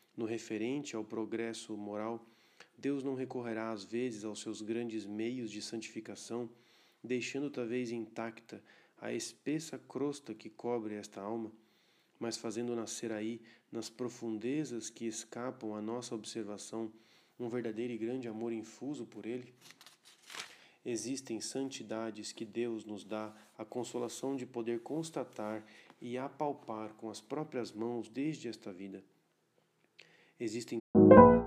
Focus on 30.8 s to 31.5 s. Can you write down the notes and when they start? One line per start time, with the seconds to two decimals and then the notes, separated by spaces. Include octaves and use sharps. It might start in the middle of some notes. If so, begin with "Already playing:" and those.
30.95 G#2 D#3 F#3
31.11 C5
31.17 A#1 B4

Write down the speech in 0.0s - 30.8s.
no referente ao progresso moral, Deus não recorrerá às vezes aos seus grandes meios de santificação, deixando talvez intacta a espessa crosta que cobre esta alma, mas fazendo nascer aí, nas profundezas que escapam à nossa observação, um verdadeiro e grande amor infuso por Ele? Existem santidades que Deus nos dá a consolação de poder constatar e apalpar com as próprias mãos desde esta vida. Existem